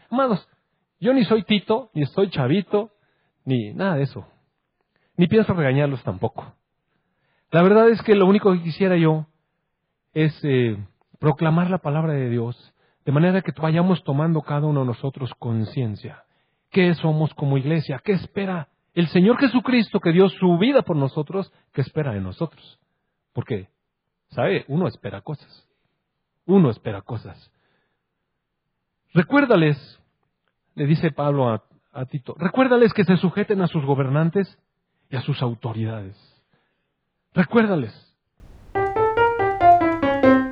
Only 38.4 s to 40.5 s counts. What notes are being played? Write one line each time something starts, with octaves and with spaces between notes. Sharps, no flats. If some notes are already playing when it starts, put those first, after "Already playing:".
G4
A4
A#4
G4
F4
E4
C#4
C4